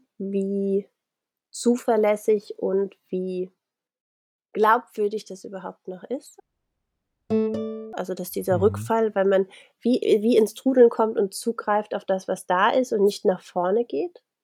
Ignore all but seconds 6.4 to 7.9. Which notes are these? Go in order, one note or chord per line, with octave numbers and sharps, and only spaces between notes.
A3
D5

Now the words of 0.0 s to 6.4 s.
wie zuverlässig und wie glaubwürdig das überhaupt noch ist?